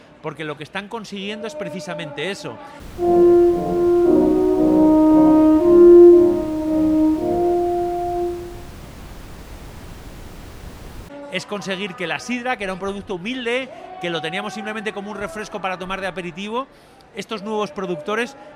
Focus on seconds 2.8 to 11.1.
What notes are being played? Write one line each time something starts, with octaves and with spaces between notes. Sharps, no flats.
F#2 F3 A#3 F4
F2 D#3 F#3 F4
D#2 C#3 F#3 B3 D#4 F#4
G#2 D#3 F#3 B3 D#4
D#2 C#3 F3
C#3 G#3 D#4 F4
A#2 G#3 C#4 D#4
G#2 F#3 C#4 D#4
G#2 F3 A#3 D#4 F4